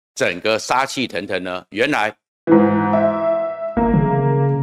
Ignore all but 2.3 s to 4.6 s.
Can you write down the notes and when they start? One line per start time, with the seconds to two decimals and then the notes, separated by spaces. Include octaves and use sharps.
2.47 G#2 E3
2.93 E5
3.77 G1 A#3
3.94 C#3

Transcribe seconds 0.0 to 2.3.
整个杀气腾腾呢？原来